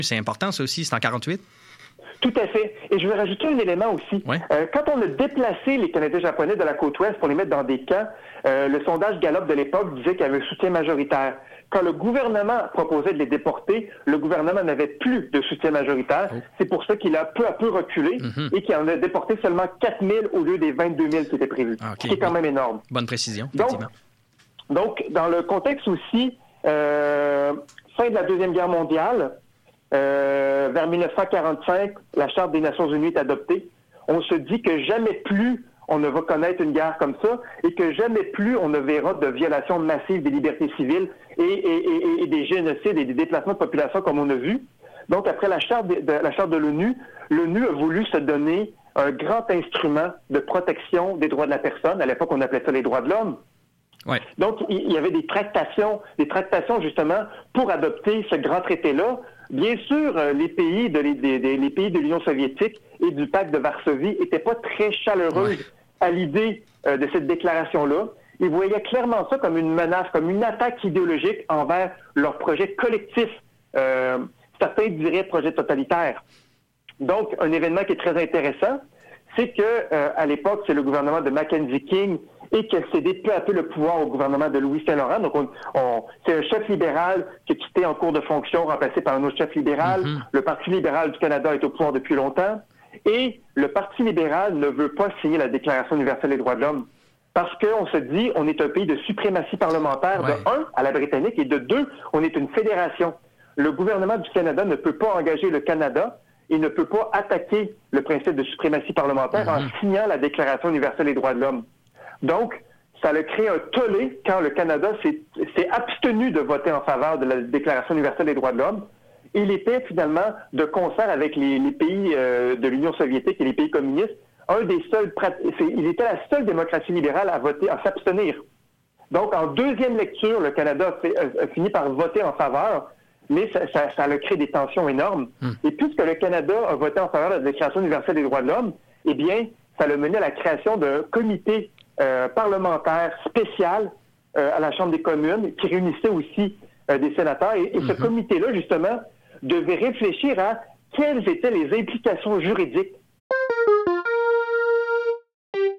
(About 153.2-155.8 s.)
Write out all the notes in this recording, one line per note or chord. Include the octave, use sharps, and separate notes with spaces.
C5
A#4
G#4
F4
A#4
G4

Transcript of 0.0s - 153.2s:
c'est important, ça aussi, c'est en 48? Tout à fait. Et je vais rajouter un élément aussi. Ouais. Euh, quand on a déplacé les Canadiens japonais de la côte ouest pour les mettre dans des camps, euh, le sondage Gallup de l'époque disait qu'il y avait un soutien majoritaire. Quand le gouvernement proposait de les déporter, le gouvernement n'avait plus de soutien majoritaire. Oh. C'est pour ça qu'il a peu à peu reculé Mhm. et qu'il en a déporté seulement 4 000 au lieu des 22 000 qui étaient prévus. Ah. Ce qui est quand même énorme. Bonne précision, Donc, effectivement. Donc, dans le contexte aussi, euh, fin de la Deuxième Guerre mondiale, euh, vers 1945, la Charte des Nations Unies est adoptée. On se dit que jamais plus on ne va connaître une guerre comme ça et que jamais plus on ne verra de violations massives des libertés civiles et, et- et- et des génocides et des déplacements de population comme on a vu. Donc, après la charte de, de- la charte de l'ONU, l'ONU a voulu se donner un grand instrument de protection des droits de la personne. À l'époque, on appelait ça les droits de l'homme. Ouais. Donc, il y avait des tractations, des tractations justement pour adopter ce grand traité-là. Bien sûr, euh, les pays de, les, pays de l'Union soviétique et du pacte de Varsovie n'étaient pas très chaleureux Ouais. À l'idée euh, de cette déclaration-là. Ils voyaient clairement ça comme une menace, comme une attaque idéologique envers leur projet collectif. Euh, certains diraient projet totalitaire. Donc, un événement qui est très intéressant, c'est que euh, à l'époque, c'est le gouvernement de Mackenzie King et qui a cédé peu à peu le pouvoir au gouvernement de Louis Saint-Laurent. Donc, on, on- c'est un chef libéral qui est quitté en cours de fonction, remplacé par un autre chef libéral. Mhm. Le Parti libéral du Canada est au pouvoir depuis longtemps. Et le Parti libéral ne veut pas signer la Déclaration universelle des droits de l'homme. Parce qu'on se dit, on est un pays de suprématie parlementaire, Ouais. de un, à la britannique, et de deux, on est une fédération. Le gouvernement du Canada ne peut pas engager le Canada il ne peut pas attaquer le principe de suprématie parlementaire en signant la Déclaration universelle des droits de l'homme. Donc, ça a créé un tollé quand le Canada s'est abstenu de voter en faveur de la Déclaration universelle des droits de l'homme. Il était finalement de concert avec les, les pays euh, de l'Union soviétique et les pays communistes, un des seuls, il était la seule démocratie libérale à voter, à s'abstenir. Donc, en deuxième lecture, le Canada a, fait- a- a fini par voter en faveur, mais ça, ça, ça a créé des tensions énormes. Et puisque le Canada a voté en faveur de la Déclaration universelle des droits de l'homme, eh bien, ça l'a mené à la création d'un comité euh, parlementaire spécial euh, à la Chambre des communes qui réunissait aussi euh, des sénateurs. Et, et ce comité-là, justement, devait réfléchir à quelles étaient les implications juridiques